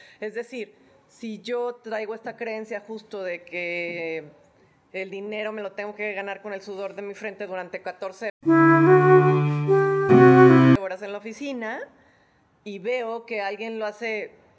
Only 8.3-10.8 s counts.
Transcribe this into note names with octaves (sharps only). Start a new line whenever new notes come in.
D3 E4
F#4
G4
C3 F#4
E4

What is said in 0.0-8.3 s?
Es decir, si yo traigo esta creencia justo de que el dinero me lo tengo que ganar con el sudor de mi frente durante 14